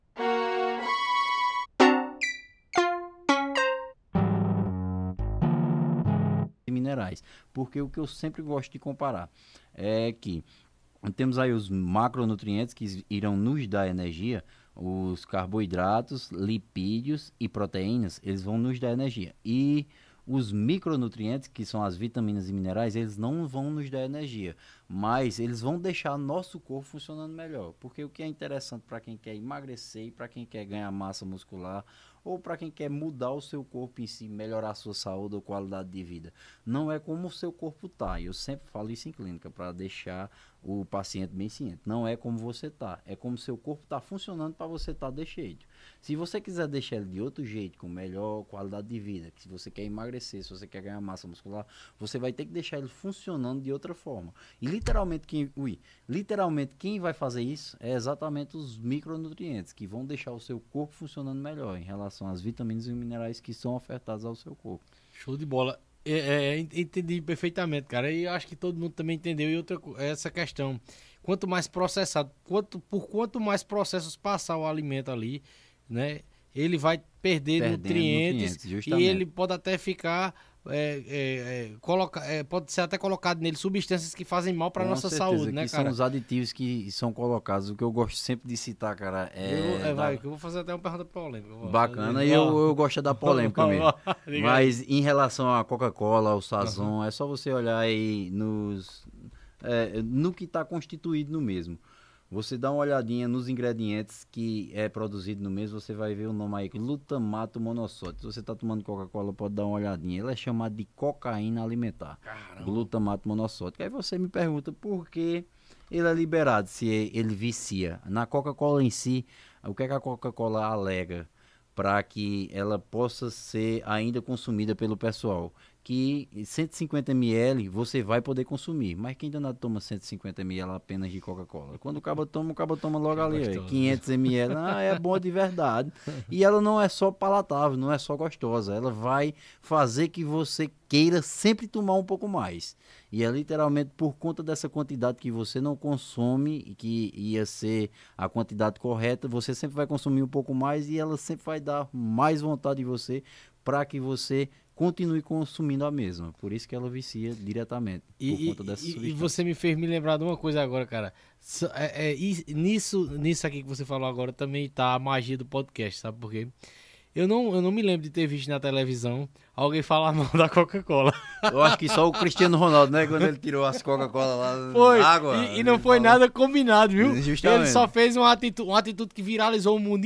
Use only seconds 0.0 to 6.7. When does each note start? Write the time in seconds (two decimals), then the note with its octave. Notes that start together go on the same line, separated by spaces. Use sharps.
0.19 A#3 F#4
0.82 B5 C#6
1.80 C4 D4 F#4 F#5 A5 A#5
2.21 B6 D7
2.73 F4 F5 C7
3.29 C#4 C#6 B6
3.55 C5 A#5
4.15 G#2 E3 F#3 G3
4.66 F#2
5.19 G#1
5.42 D3 E3 F3 A#3
6.05 G#2 C#3 E3 G#3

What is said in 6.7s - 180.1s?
e minerais. Porque o que eu sempre gosto de comparar é que temos aí os macronutrientes que irão nos dar energia, os carboidratos, lipídios e proteínas, eles vão nos dar energia. E os micronutrientes, que são as vitaminas e minerais, eles não vão nos dar energia, mas eles vão deixar nosso corpo funcionando melhor. Porque o que é interessante para quem quer emagrecer e para quem quer ganhar massa muscular ou para quem quer mudar o seu corpo em si, melhorar a sua saúde ou qualidade de vida, não é como o seu corpo tá. Eu sempre falo isso em clínica para deixar o paciente bem ciente. Não é como você tá, é como seu corpo está funcionando para você estar tá desse jeito. Se você quiser deixar ele de outro jeito, com melhor qualidade de vida, que se você quer emagrecer, se você quer ganhar massa muscular, você vai ter que deixar ele funcionando de outra forma. E literalmente quem, ui, literalmente quem vai fazer isso é exatamente os micronutrientes que vão deixar o seu corpo funcionando melhor em relação às vitaminas e minerais que são ofertados ao seu corpo. Show de bola. É, é, entendi perfeitamente, cara. E acho que todo mundo também entendeu. E outra co- essa questão, quanto mais processado, quanto, por quanto mais processos passar o alimento ali, né? Ele vai perder Perdendo nutrientes, nutrientes, e ele pode até ficar é, é, é, coloca, é, pode ser até colocado nele substâncias que fazem mal para nossa certeza, saúde, né, cara? são os aditivos que são colocados. O que eu gosto sempre de citar, cara, é. Eu, é, da- eu vou fazer até uma pergunta polêmica. Bacana, e eu, eu gosto da polêmica mesmo. Mas em relação à Coca-Cola, ao Sazon, é só você olhar aí nos, é, no que está constituído no mesmo. Você dá uma olhadinha nos ingredientes que é produzido no mesmo, você vai ver o nome aí, glutamato monossódico. Se você está tomando Coca-Cola, pode dar uma olhadinha. Ele é chamado de cocaína alimentar. Glutamato monossódico. Aí você me pergunta por que ele é liberado, se ele vicia. Na Coca-Cola em si, o que, é que a Coca-Cola alega para que ela possa ser ainda consumida pelo pessoal? Que 150 ml você vai poder consumir, mas quem danado toma 150 ml apenas de Coca-Cola? Quando o cabo toma, o cabo toma logo ali, ó, gostoso. 500 ml, ah, é boa de verdade. E ela não é só palatável, não é só gostosa, ela vai fazer que você queira sempre tomar um pouco mais. E é literalmente por conta dessa quantidade que você não consome, e que ia ser a quantidade correta, você sempre vai consumir um pouco mais e ela sempre vai dar mais vontade em você para que você continue consumindo a mesma. Por isso que ela vicia diretamente, por E, conta dessa e- e você me fez me lembrar de uma coisa agora, cara. É, é, is- nisso, nisso aqui que você falou agora também tá a magia do podcast, sabe por quê? Eu não, eu não me lembro de ter visto na televisão alguém falar mal da Coca-Cola. Eu acho que só o Cristiano Ronaldo, né? Quando ele tirou as Coca-Cola lá Foi. água. e, e não foi falou- nada combinado, viu? Justamente. Ele só fez uma atitude, uma atitude que viralizou o mundo